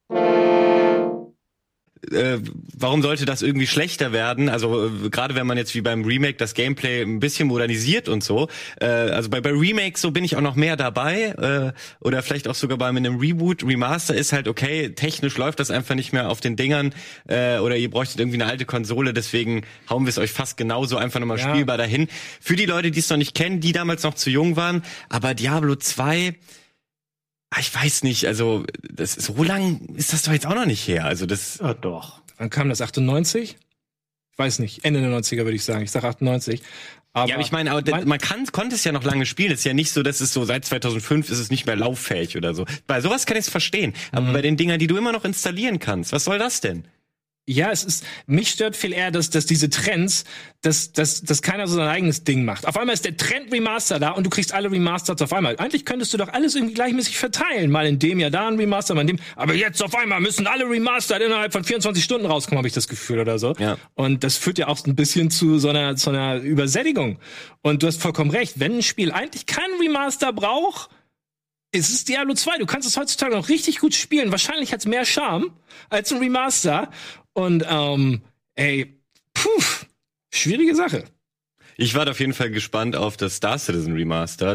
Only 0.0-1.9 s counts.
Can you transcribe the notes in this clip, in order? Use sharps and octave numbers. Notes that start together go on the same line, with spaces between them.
D#3 F3 A3 A#3 F4